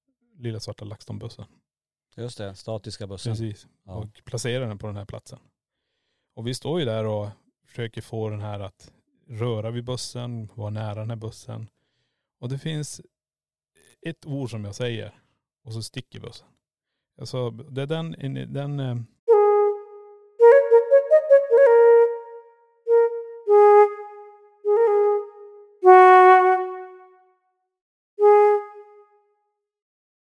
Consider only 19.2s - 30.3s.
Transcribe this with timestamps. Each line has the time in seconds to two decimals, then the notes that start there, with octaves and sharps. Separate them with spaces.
19.28 A#4
19.33 G#4
20.40 A#4
20.52 C#5
20.71 A#4
20.91 C#5
21.11 D#5
21.30 C#5
21.51 A#4
21.58 C#5
21.66 A#4
22.88 A#4
23.47 G#4
24.65 G#4
24.77 A#4
24.87 G#4
25.84 F#4
28.20 G#4